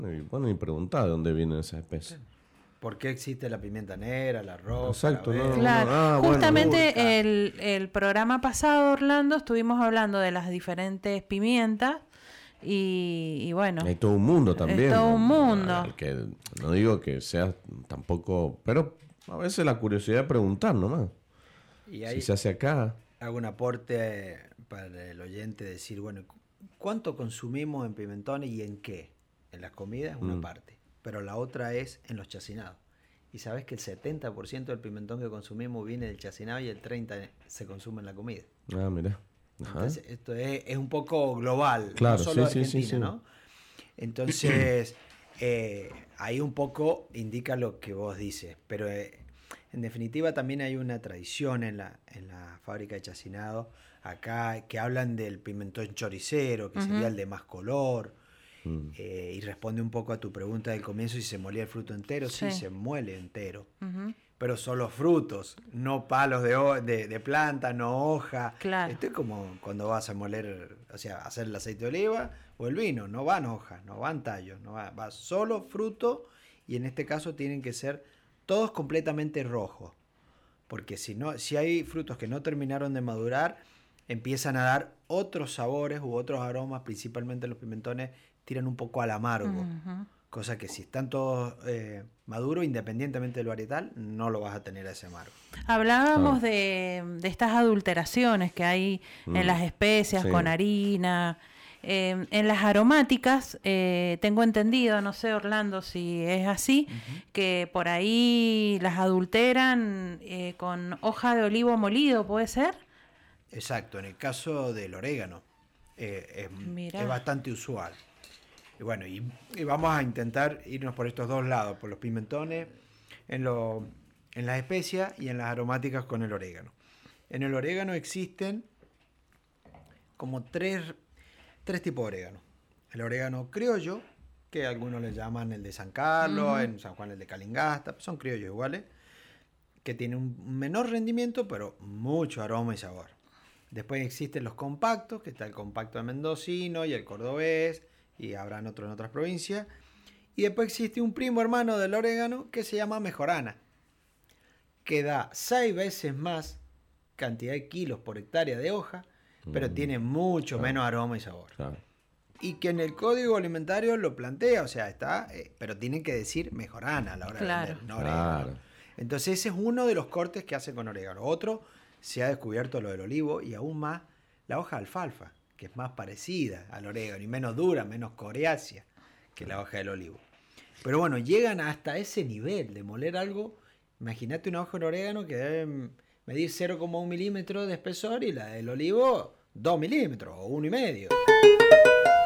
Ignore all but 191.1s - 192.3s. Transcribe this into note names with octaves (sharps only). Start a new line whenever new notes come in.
B4
A4
G#4
A#4
D#5
B4
F5